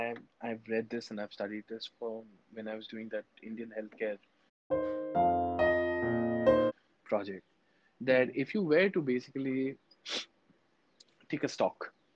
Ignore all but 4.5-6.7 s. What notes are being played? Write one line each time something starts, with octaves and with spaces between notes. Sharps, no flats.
D#3 C5
F2 F5
F3 D#5
A#2
D#3 C5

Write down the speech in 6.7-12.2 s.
project that if you were to basically take a stock